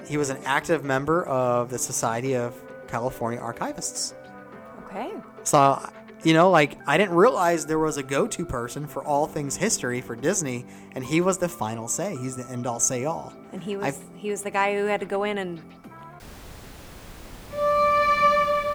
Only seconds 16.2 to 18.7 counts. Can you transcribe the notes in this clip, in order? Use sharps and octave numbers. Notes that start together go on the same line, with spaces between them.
D5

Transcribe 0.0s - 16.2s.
He was an active member of the Society of California Archivists. okay. So, you know, like I didn't realize there was a go-to person for all things history for Disney, and he was the final say. He's the end-all, say-all. And he was I've- he was the guy who had to go in and